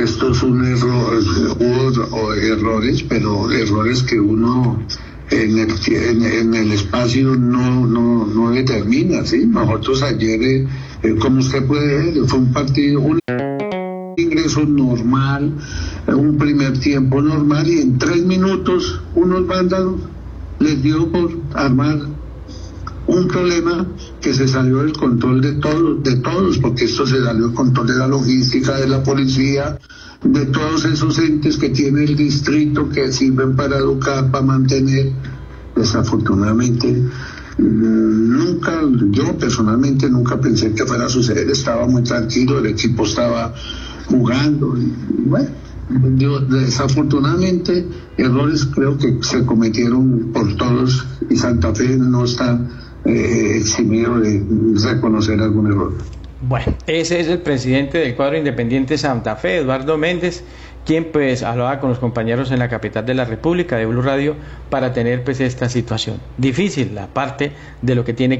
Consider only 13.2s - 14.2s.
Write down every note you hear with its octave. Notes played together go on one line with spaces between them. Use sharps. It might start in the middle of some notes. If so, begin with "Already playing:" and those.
B2
C#3
G#3
F#3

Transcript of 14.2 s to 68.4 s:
ingreso normal, un primer tiempo normal y en tres minutos unos vándalos les dio por armar un problema que se salió del control de todos, de todos, porque esto se salió del control de la logística, de la policía, de todos esos entes que tiene el distrito que sirven para educar, para mantener. Desafortunadamente, nunca, yo personalmente nunca pensé que fuera a suceder, estaba muy tranquilo, el equipo estaba jugando y bueno. desafortunadamente, errores creo que se cometieron por todos y Santa Fe no está eh, eximido de reconocer algún error. Bueno, ese es el presidente del cuadro independiente Santa Fe, Eduardo Méndez, quien pues hablaba con los compañeros en la capital de la República de Blue Radio para tener pues esta situación. Difícil la parte de lo que tiene